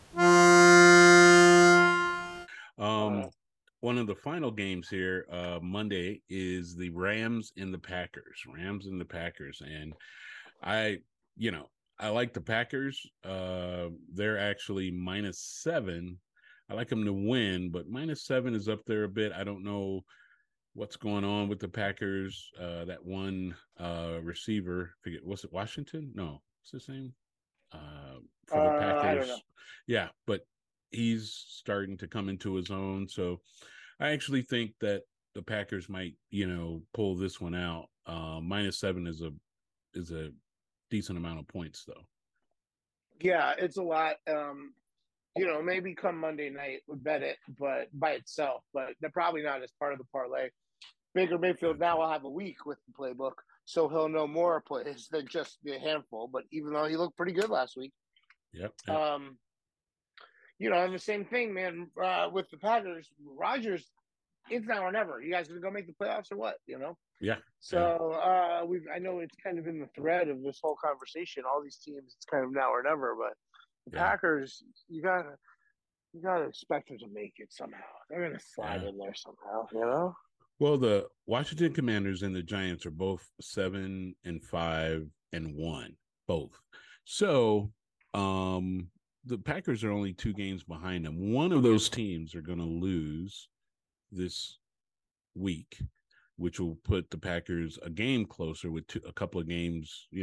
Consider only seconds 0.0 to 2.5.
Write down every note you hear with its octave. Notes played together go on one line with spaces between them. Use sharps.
F3 F4